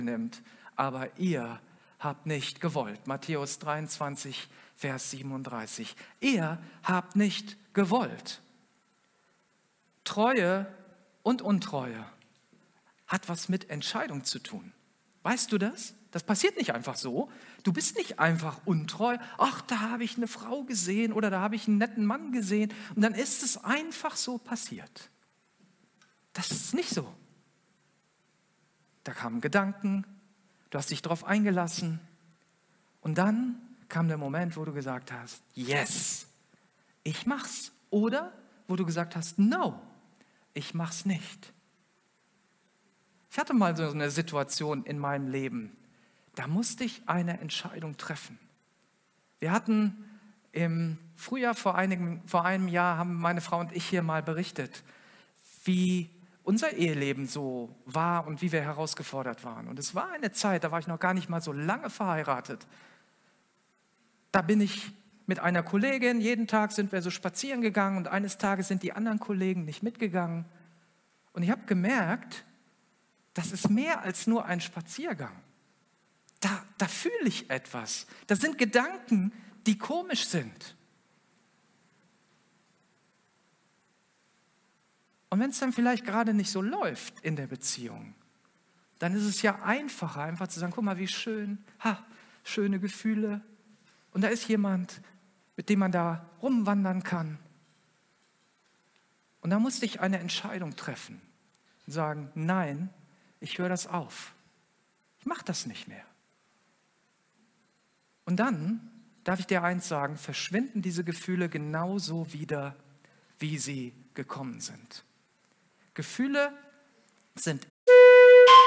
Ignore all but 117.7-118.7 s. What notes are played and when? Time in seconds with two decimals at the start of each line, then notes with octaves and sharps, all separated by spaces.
117.87 B4
118.47 C6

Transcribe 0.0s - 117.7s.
nimmt, aber ihr habt nicht gewollt. Matthäus 23, Vers 37. Ihr habt nicht gewollt. Treue und Untreue hat was mit Entscheidung zu tun. Weißt du das? Das passiert nicht einfach so. Du bist nicht einfach untreu. Ach, da habe ich eine Frau gesehen oder da habe ich einen netten Mann gesehen und dann ist es einfach so passiert. Das ist nicht so. Da kamen Gedanken, du hast dich darauf eingelassen und dann kam der Moment, wo du gesagt hast, yes, ich mach's. Oder wo du gesagt hast, no, ich mach's nicht. Ich hatte mal so eine Situation in meinem Leben, da musste ich eine Entscheidung treffen. Wir hatten im Frühjahr vor, einigen, vor einem Jahr, haben meine Frau und ich hier mal berichtet, wie unser Eheleben so war und wie wir herausgefordert waren. Und es war eine Zeit, da war ich noch gar nicht mal so lange verheiratet. Da bin ich mit einer Kollegin, jeden Tag sind wir so spazieren gegangen und eines Tages sind die anderen Kollegen nicht mitgegangen. Und ich habe gemerkt, das ist mehr als nur ein Spaziergang. Da, da fühle ich etwas. Das sind Gedanken, die komisch sind. Und wenn es dann vielleicht gerade nicht so läuft in der Beziehung, dann ist es ja einfacher, einfach zu sagen, guck mal, wie schön, ha, schöne Gefühle. Und da ist jemand, mit dem man da rumwandern kann. Und da musste ich eine Entscheidung treffen und sagen, nein, ich höre das auf. Ich mache das nicht mehr. Und dann darf ich dir eins sagen, verschwinden diese Gefühle genauso wieder, wie sie gekommen sind. Gefühle sind